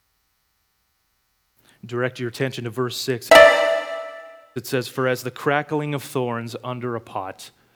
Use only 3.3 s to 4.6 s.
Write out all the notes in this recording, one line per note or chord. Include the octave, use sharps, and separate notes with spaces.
D5 E5